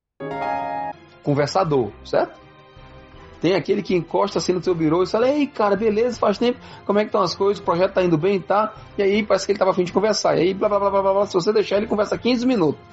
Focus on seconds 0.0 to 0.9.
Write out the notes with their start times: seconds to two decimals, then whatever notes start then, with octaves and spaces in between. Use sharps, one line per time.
0.20 D#3 C#4 G#4 C#5
0.31 F5 A#5
0.41 D#5 G#5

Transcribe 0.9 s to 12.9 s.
conversador, certo? Tem aquele que encosta assim no seu birô e fala, ei, cara, beleza, faz tempo, como é que estão as coisas, o projeto tá indo bem, tá? E aí parece que ele tava afim de conversar. E aí, blá, blá, blá, blá, blá, se você deixar, ele conversa 15 minutos.